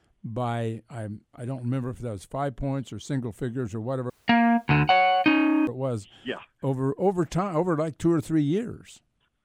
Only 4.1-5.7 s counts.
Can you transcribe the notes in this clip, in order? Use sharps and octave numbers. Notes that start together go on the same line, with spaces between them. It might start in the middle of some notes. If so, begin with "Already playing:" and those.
A#3
D2 D3
C#5 F#5
C#4 D#4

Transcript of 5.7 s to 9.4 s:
it was. Yeah. Over over time over like two or three years.